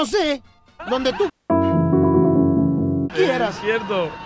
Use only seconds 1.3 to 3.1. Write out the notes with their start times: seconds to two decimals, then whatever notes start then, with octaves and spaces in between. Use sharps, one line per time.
1.50 F#2 E4
1.71 C#3 E3
1.92 F#2 F#4
2.03 E4
2.14 C#3 E3 F#4
2.24 E4
2.35 F#2 C#4
2.56 C#3 E3
2.78 F#2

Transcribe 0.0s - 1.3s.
sé, donde tú